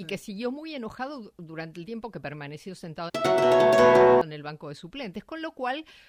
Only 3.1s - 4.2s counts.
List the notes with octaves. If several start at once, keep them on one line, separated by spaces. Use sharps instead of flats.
E5
F#3 F#5
B2 E5
C#5
A3
C#5
B2 B4
F#3